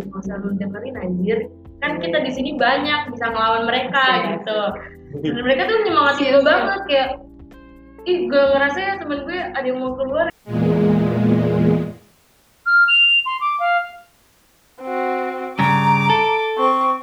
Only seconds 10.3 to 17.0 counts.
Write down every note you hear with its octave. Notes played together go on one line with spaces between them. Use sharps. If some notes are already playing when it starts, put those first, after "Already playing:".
E2 A#2 G#3
F6
F7
C6
D6
F5
C4 F#4
G2 C#3 A#5 D6
A4
C4 C#6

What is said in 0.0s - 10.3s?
nggak usah lu dengerin anjir. Kan kita di sini banyak bisa ngelawan mereka Iya, gitu. Dan mereka tuh nyemangatin gue banget kayak ih gue ngerasa ya temen gue ada yang mau keluar